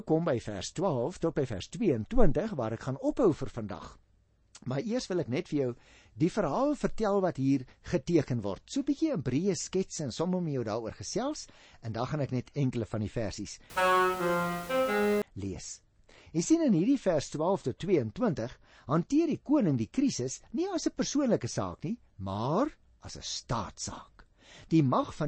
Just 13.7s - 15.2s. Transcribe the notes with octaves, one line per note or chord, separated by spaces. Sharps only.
F#3
F3
C4
G#3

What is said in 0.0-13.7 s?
kom by vers 12 tot by vers 22 waar ek gaan ophou vir vandag. Maar eers wil ek net vir jou die verhaal vertel wat hier geteken word. So 'n bietjie 'n breë skets en sommer met jou daaroor gesels en dan gaan ek net enkele van die versies